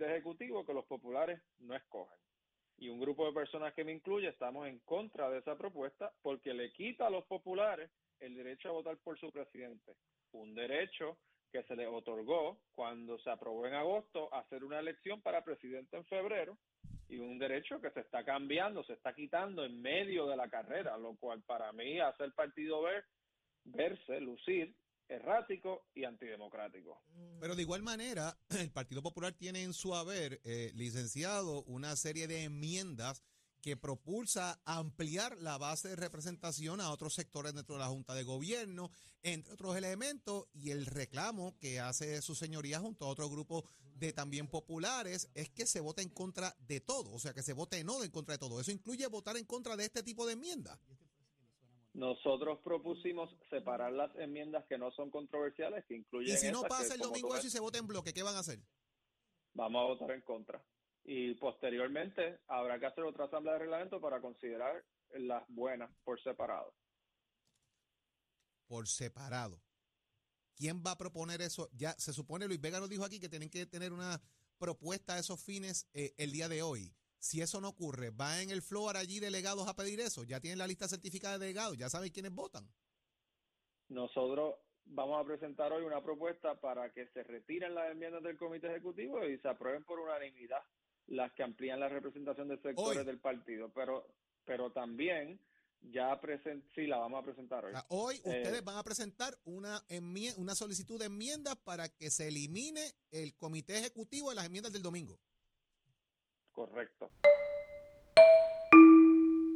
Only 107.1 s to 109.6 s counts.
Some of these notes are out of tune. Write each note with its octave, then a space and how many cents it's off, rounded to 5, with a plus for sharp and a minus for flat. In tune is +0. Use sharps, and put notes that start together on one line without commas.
D5 -10
E5 -20
E4 -30